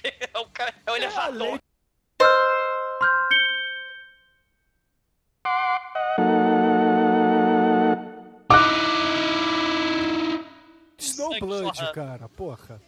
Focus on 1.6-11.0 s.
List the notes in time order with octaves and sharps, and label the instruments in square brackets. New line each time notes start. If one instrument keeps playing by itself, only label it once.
[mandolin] C5 [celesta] D#5 E6 F6
[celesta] C6 F6 G6
G6 C#7 G7
[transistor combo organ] F#5 C6 D6
D#5 F#5
F#3 A#3 D#4 A4 F#5
[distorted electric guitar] D#4 E4 [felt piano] D6 F#6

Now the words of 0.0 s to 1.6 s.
É o, ca- é o É elevador.